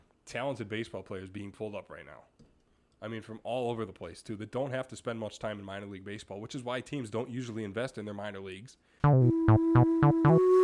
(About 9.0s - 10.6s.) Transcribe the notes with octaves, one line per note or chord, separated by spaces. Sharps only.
D3
C3
B2 E4
A2
B2
D3
D3
E3 F#4